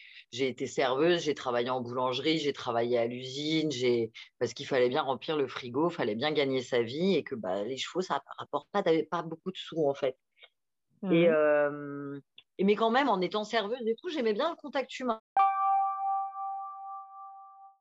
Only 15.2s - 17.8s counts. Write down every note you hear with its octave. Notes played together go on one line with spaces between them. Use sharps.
G5 D6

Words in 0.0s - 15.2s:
j'ai été serveuse, j'ai travaillé en boulangerie, j'ai travaillé à l'usine, j'ai parce qu'il fallait bien remplir le frigo, il fallait bien gagner sa vie et que bah, les chevaux, ça ne rapporte pas, pas beaucoup de sous en fait. Et, mmh. mais quand même, en étant serveuse et tout, j'aimais bien le contact humain.